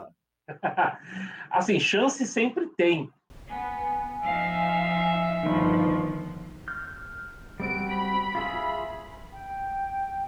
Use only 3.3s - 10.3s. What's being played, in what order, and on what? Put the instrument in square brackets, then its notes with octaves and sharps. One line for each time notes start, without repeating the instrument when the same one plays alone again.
[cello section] B3 [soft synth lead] G#5
[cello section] F3 D#4 F5 [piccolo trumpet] E5
[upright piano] G1 D#3 [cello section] F3
[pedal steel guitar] F6 G6
[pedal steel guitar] G3 C4 F#4 [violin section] D7
[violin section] B5
[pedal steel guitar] F4 G#4 E5
[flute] G5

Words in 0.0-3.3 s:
Odo. assim, chance sempre tem